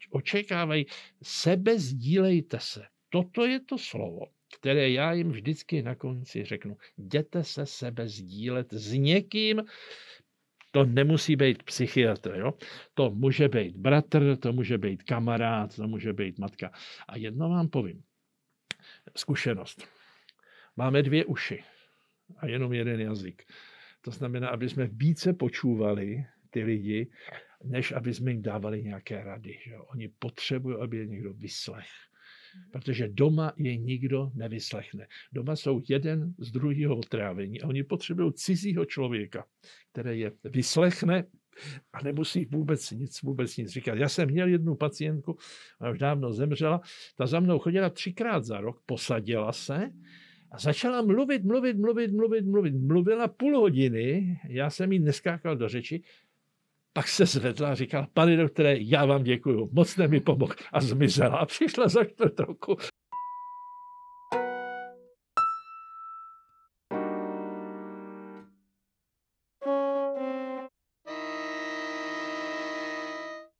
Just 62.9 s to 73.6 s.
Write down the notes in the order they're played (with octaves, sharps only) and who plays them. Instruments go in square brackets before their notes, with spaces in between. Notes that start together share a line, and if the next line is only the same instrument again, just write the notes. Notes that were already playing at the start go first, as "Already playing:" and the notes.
[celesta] B5
[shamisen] F#3 B3 A#4 [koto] B4 [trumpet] F#5
[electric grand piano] E6
[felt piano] G3 A#3 D4 D#4 F#4
[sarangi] C#4
C4
[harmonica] D#3 E4 D#5